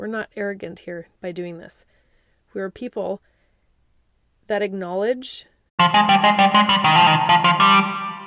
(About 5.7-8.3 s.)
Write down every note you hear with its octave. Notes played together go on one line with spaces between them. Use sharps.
F3
G#3
G3
G#3
G3
G#3
G3
D#3
F3
D#3
F3
F3
G3